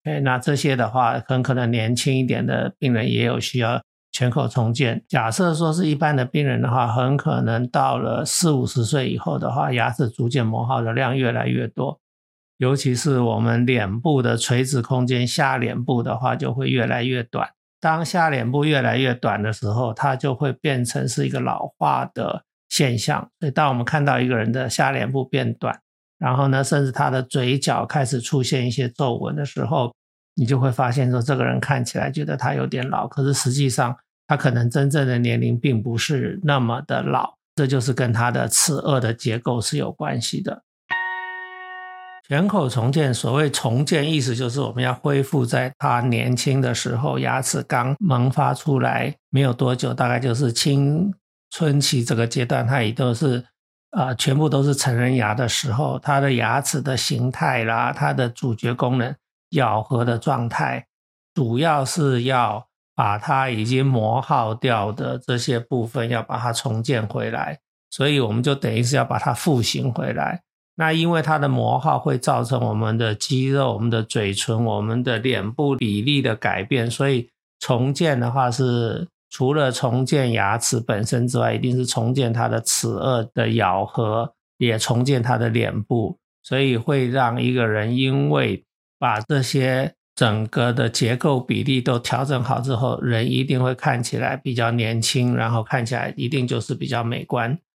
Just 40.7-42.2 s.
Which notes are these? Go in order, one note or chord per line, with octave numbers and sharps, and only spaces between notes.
F#4 A#5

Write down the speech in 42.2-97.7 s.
全口重建，所谓重建，意思就是我们要恢复在他年轻的时候，牙齿刚萌发出来没有多久，大概就是青春期这个阶段，他也都是啊，全部都是成人牙的时候，他的牙齿的形态啦，它的主角功能、咬合的状态，主要是要。把它已经磨耗掉的这些部分，要把它重建回来，所以我们就等于是要把它复形回来。那因为它的磨耗会造成我们的肌肉、我们的嘴唇、我们的脸部比例的改变，所以重建的话是除了重建牙齿本身之外，一定是重建它的齿颚的咬合，也重建它的脸部，所以会让一个人因为把这些。整个的结构比例都调整好之后，人一定会看起来比较年轻，然后看起来一定就是比较美观。